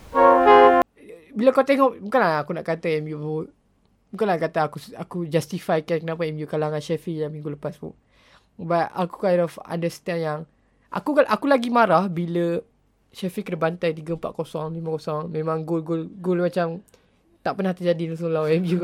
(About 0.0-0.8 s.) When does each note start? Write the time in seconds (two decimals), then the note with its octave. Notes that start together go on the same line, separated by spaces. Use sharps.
0.15 C4 F4 A#4 C#5
0.44 G#4 C5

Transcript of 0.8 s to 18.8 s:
Bila kau tengok, bukanlah aku nak kata MU, bukanlah kata aku aku justify kan kenapa MU kalah dengan Sheffield yang minggu lepas pun. But aku kind of understand yang, aku aku lagi marah bila Sheffield kena bantai 3-4-0, 5-0. Memang gol-gol gol macam tak pernah terjadi langsung lawan MU.